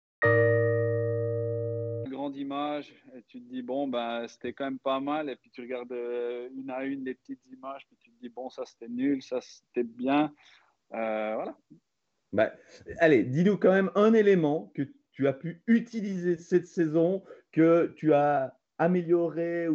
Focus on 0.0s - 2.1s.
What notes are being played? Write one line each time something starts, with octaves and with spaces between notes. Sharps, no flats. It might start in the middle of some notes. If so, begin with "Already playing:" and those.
A2 D#4 A#4 D5 D#6 A#6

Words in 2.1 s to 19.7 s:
grande image, tu te dis, bon, ben, c'était quand même pas mal. Et puis tu regardes euh, une à une les petites images, puis tu te dis, bon, ça c'était nul, ça c'était bien. Euh, voilà. Bah, allez, dis-nous quand même un élément que tu as pu utiliser cette saison, que tu as amélioré